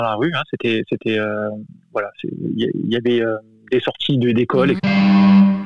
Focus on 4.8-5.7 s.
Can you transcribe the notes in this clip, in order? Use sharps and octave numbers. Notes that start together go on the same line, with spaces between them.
G3 F5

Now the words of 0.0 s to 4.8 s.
la rue. Hein, c'était, c'était, voilà, il y, avait des sorties d'école, mhm.